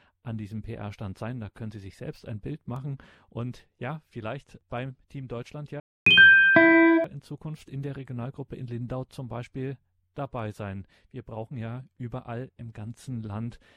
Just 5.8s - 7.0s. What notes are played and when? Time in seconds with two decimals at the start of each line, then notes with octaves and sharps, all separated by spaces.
6.06 D#7 G7
6.17 G6
6.56 E4